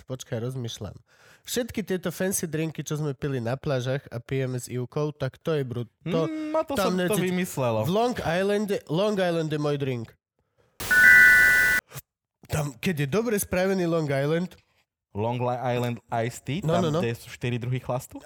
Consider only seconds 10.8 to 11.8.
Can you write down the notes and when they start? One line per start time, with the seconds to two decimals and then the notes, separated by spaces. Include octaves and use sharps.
10.91 F#6 A6
11.04 G6 B6
11.16 F#6 A6
11.28 G6
11.40 G6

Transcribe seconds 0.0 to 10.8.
Počkaj, rozmýšľam. Všetky tieto fancy drinky, čo sme pili na plážach a pijeme s Ivkou, tak to je brut. To, mm, no to tam som to vymyslelo. v Long Island, Long Island je môj drink.